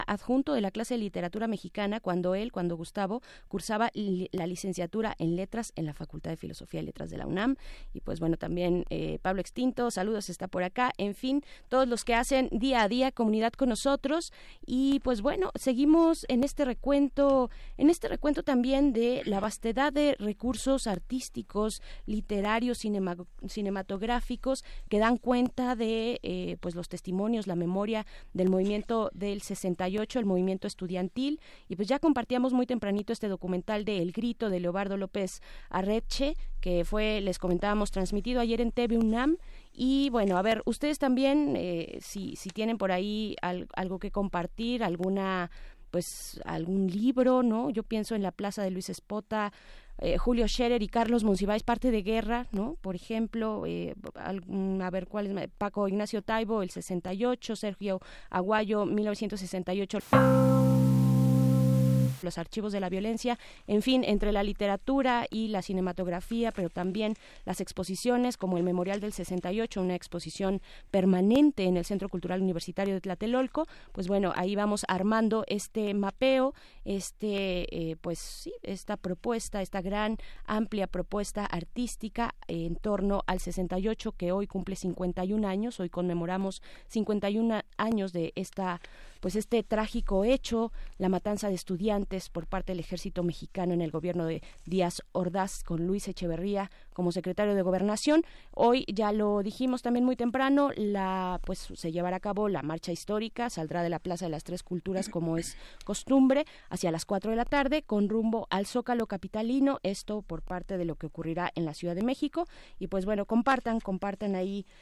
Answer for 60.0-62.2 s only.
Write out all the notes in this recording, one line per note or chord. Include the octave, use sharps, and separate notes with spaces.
C2 C4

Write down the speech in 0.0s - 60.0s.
adjunto de la clase de literatura mexicana cuando él, cuando Gustavo, cursaba la licenciatura en letras en la Facultad de Filosofía y Letras de la UNAM. Y pues bueno, también eh, Pablo Extinto, saludos, está por acá. En fin, todos los que hacen día a día comunidad con nosotros. Y pues bueno, seguimos en este recuento, en este recuento también de la vastedad de recursos artísticos, literarios, cinematográficos que dan cuenta de eh, pues los testimonios, la memoria del movimiento de del 68, el movimiento estudiantil, y pues ya compartíamos muy tempranito este documental de El Grito de Leobardo López Arreche, que fue, les comentábamos, transmitido ayer en TV UNAM. Y bueno, a ver, ustedes también, eh, si, si tienen por ahí algo que compartir, alguna pues algún libro, ¿no? Yo pienso en la Plaza de Luis Espota, eh, Julio Scherer y Carlos Monsiváis, parte de guerra, ¿no? Por ejemplo, eh, a ver cuál es, Paco Ignacio Taibo, el 68, Sergio Aguayo, 1968,